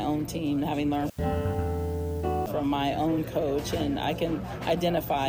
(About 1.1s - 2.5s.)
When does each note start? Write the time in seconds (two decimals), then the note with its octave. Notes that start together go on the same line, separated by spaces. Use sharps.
1.18 E2 D3 G3 C4
1.32 E2
1.45 F#2
1.58 E2
2.23 E3 A3 D4 F#4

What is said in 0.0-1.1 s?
own team, having learned